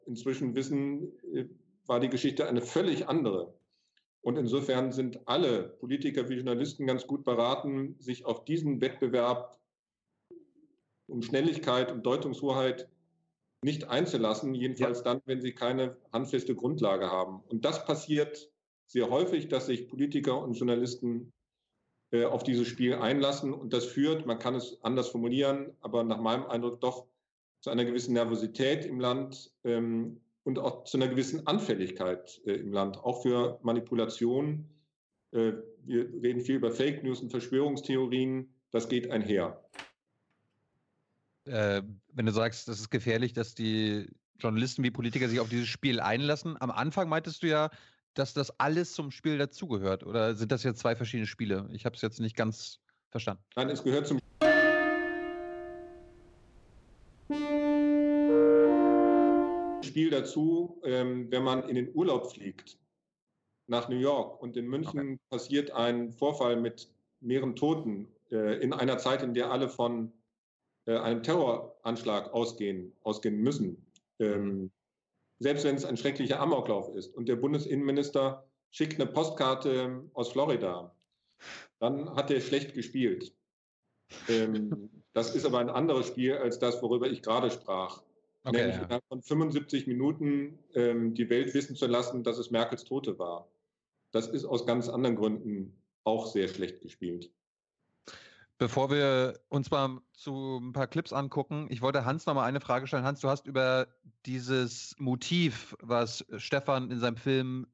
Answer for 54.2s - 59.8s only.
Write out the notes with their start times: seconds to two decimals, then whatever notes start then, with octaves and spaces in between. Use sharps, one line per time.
54.41 D#4 F4
57.30 D4
58.29 A#4
58.67 F4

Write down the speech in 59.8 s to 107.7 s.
Spiel dazu, ähm, wenn man in den Urlaub fliegt nach New York und in München okay. passiert ein Vorfall mit mehreren Toten äh, in einer Zeit, in der alle von äh, einem Terroranschlag ausgehen, ausgehen müssen. Ähm, selbst wenn es ein schrecklicher Amoklauf ist und der Bundesinnenminister schickt eine Postkarte aus Florida, dann hat er schlecht gespielt. Ähm, das ist aber ein anderes Spiel als das, worüber ich gerade sprach. Okay, Nämlich ja. innerhalb von 75 Minuten ähm, die Welt wissen zu lassen, dass es Merkels Tote war. Das ist aus ganz anderen Gründen auch sehr schlecht gespielt. Bevor wir uns mal zu ein paar Clips angucken, ich wollte Hans noch mal eine Frage stellen. Hans, du hast über dieses Motiv, was Stefan in seinem Film